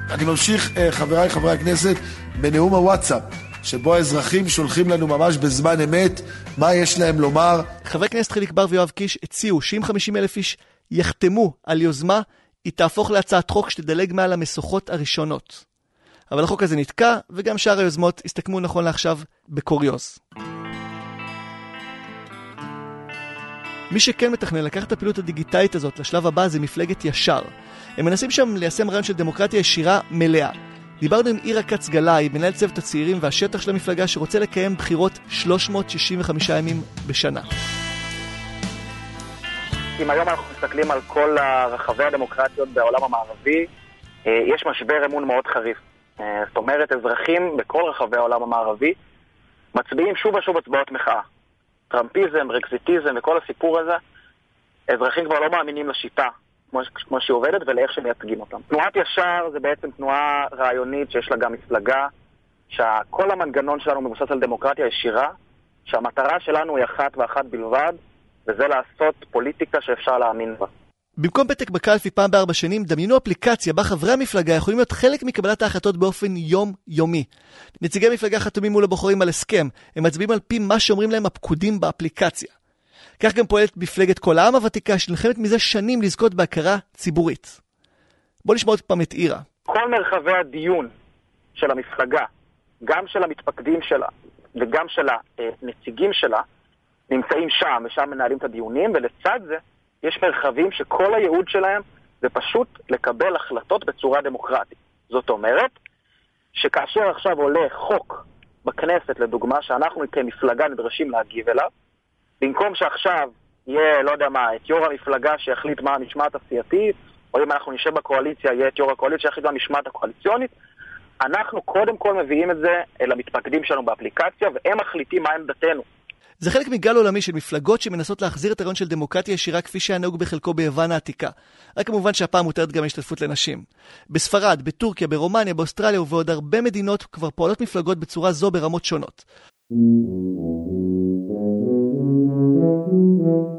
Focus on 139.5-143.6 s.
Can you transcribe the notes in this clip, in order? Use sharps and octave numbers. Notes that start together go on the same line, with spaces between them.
A#2
F#2
E2
F#2
G#2
B2
C#3
C#3
E3
F#3
E3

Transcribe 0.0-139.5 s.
אני ממשיך, אה, חבריי חברי הכנסת, בנאום הוואטסאפ. שבו האזרחים שולחים לנו ממש בזמן אמת מה יש להם לומר. חברי כנסת חיליק בר ויואב קיש הציעו שאם 50 אלף איש יחתמו על יוזמה, היא תהפוך להצעת חוק שתדלג מעל המשוכות הראשונות. אבל החוק הזה נתקע, וגם שאר היוזמות הסתכמו נכון לעכשיו בקוריוז. מי שכן מתכנן לקחת את הפעילות הדיגיטלית הזאת לשלב הבא זה מפלגת ישר. הם מנסים שם ליישם רעיון של דמוקרטיה ישירה מלאה. דיברנו עם אירה כץ גלאי, מנהל צוות הצעירים והשטח של המפלגה שרוצה לקיים בחירות 365 ימים בשנה. אם היום אנחנו מסתכלים על כל רחבי הדמוקרטיות בעולם המערבי, אה, יש משבר אמון מאוד חריף. אה, זאת אומרת, אזרחים בכל רחבי העולם המערבי מצביעים שוב ושוב הצבעות מחאה. טראמפיזם, רקזיטיזם וכל הסיפור הזה, אזרחים כבר לא מאמינים לשיטה כמו, כמו שהיא עובדת ולאיך שמייצגים אותם. תנועת ישר זה בעצם תנועה רעיונית שיש לה גם מפלגה, שכל המנגנון שלנו מבוסס על דמוקרטיה ישירה, שהמטרה שלנו היא אחת ואחת בלבד, וזה לעשות פוליטיקה שאפשר להאמין בה. במקום פתק בקלפי פעם בארבע שנים, דמיינו אפליקציה בה חברי המפלגה יכולים להיות חלק מקבלת ההחלטות באופן יום-יומי. נציגי המפלגה חתומים מול הבוחרים על הסכם, הם מצביעים על פי מה שאומרים להם הפקודים באפליקציה. כך גם פועלת מפלגת כל העם הוותיקה שנלחמת מזה שנים לזכות בהכרה ציבורית. בואו נשמע עוד פעם את אירה. כל מרחבי הדיון של המפלגה, גם של המתפקדים שלה וגם של הנציגים שלה, נמצאים שם, ושם מנהלים את הדיונים, ולצד זה יש מרחבים שכל הייעוד שלהם זה פשוט לקבל החלטות בצורה דמוקרטית. זאת אומרת, שכאשר עכשיו עולה חוק בכנסת, לדוגמה, שאנחנו כמפלגה נדרשים להגיב אליו, במקום שעכשיו יהיה, לא יודע מה, את יו"ר המפלגה שיחליט מה המשמעת הסיעתית, או אם אנחנו נשב בקואליציה, יהיה את יו"ר הקואליציה שיחליט מה המשמעת הקואליציונית, אנחנו קודם כל מביאים את זה אל המתפקדים שלנו באפליקציה, והם מחליטים מה עמדתנו. זה חלק מגל עולמי של מפלגות שמנסות להחזיר את הרעיון של דמוקרטיה ישירה כפי שהיה נהוג בחלקו ביוון העתיקה. רק כמובן שהפעם מותרת גם השתתפות לנשים. בספרד, בטורקיה, ברומניה, באוסטרליה ובעוד הרבה מדינות כבר פועלות מפלגות בצורה זו ברמות שונות.